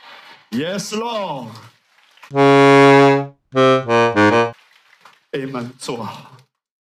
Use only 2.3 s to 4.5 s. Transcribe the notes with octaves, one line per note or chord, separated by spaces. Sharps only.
C#3
C3
A#2
G#2
A#2